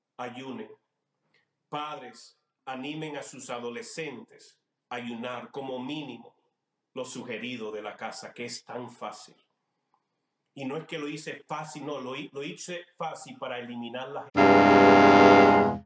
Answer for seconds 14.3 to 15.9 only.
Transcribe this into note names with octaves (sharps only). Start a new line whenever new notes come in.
E2 G2 C3 G#3 F5